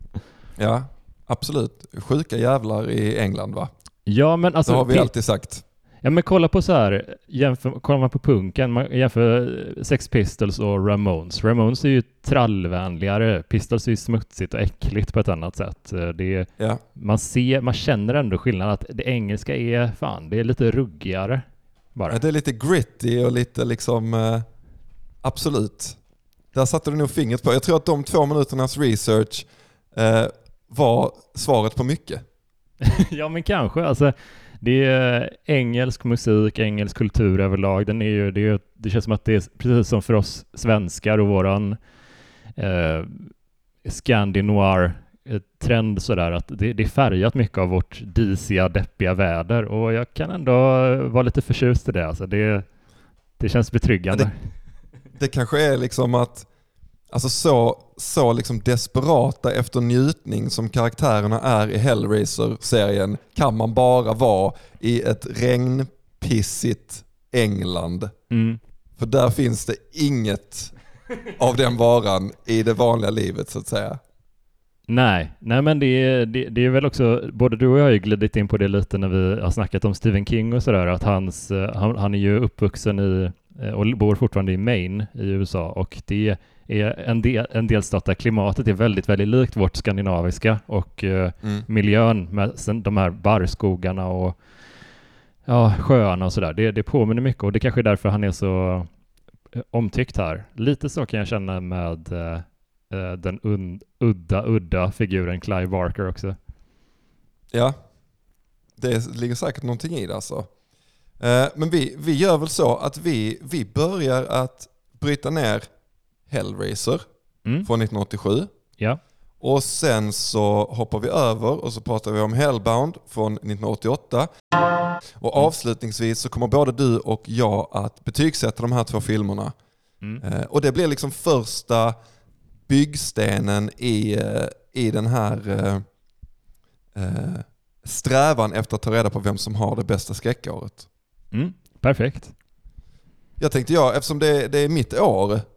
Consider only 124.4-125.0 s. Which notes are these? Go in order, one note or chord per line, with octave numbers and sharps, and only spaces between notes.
F3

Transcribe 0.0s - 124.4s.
Ja, absolut. Sjuka jävlar i England va? Ja, men alltså... det har vi alltid sagt. Ja men kolla på så här, jämför, kollar man på punken, man jämför Sex Pistols och Ramones. Ramones är ju trallvänligare, Pistols är ju smutsigt och äckligt på ett annat sätt. Eh, Det är, Ja. man ser, man känner ändå skillnad att det engelska är, fan, det är lite ruggigare bara. Ja, Det är lite gritty och lite liksom, eh, absolut. Där satte du nog fingret på. Jag tror att de två minuternas research eh, var svaret på mycket. ja men kanske, alltså det är eh, engelsk musik, engelsk kultur överlag. Den är ju, det, är, det känns som att det är precis som för oss svenskar och våran eh, Scandinoir eh, trend sådär att det, det är färgat mycket av vårt disiga, deppiga väder och jag kan ändå vara lite förtjust i det. Alltså det, det känns betryggande. Det kanske är liksom att, alltså så, så liksom desperata efter njutning som karaktärerna är i Hellraiser-serien kan man bara vara i ett regnpissigt England. Mm. För där finns det inget av den varan i det vanliga livet så att säga. Nej, nej men det är, det, det är väl också, både du och jag har ju glidit in på det lite när vi har snackat om Stephen King och sådär, att hans, eh, han, han är ju uppvuxen i eh, och bor fortfarande i Maine i USA och det är en, del, en delstat där klimatet är väldigt, väldigt likt vårt skandinaviska och eh, Mm. miljön med sen de här barrskogarna och ja, sjöarna och sådär. Det, det påminner mycket och det kanske är därför han är så eh, omtyckt här. Lite så kan jag känna med eh, eh, den un, udda, udda figuren Clive Barker också. Ja, det ligger säkert någonting i det alltså. Eh, Men vi, vi gör väl så att vi, vi börjar att bryta ner Hellraiser Mm. från 1987. Ja. Och sen så hoppar vi över och så pratar vi om Hellbound från 1988.